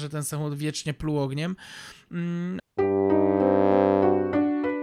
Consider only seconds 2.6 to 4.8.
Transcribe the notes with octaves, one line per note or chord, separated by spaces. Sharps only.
G2 G4
D#4
C4
C4
F#4
D4
B4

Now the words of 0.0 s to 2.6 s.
że ten samochód wiecznie pluł ogniem, mm,